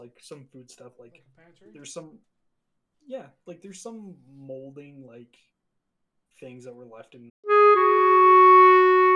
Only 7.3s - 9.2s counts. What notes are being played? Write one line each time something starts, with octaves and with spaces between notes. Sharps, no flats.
G#4
F#4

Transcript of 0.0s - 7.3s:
like some food stuff like like a pantry. there's some yeah like there's some molding like things that were left in